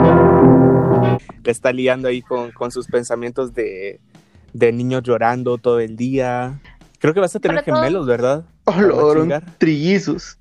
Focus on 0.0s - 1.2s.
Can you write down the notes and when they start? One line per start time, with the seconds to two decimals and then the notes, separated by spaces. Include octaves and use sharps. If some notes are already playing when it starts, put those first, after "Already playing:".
Already playing: F1 F2 C3 E3
0.09 F4
0.25 G4
0.41 F1 F2 C3 E3
0.91 B1 B2 G3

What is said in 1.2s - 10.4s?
le está liando ahí con, con sus pensamientos de de niños llorando todo el día. Creo que vas a tener todo- gemelos, ¿verdad? Oh, trillizos.